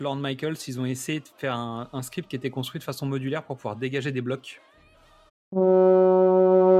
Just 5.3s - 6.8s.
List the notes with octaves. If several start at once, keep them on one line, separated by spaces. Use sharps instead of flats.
F#3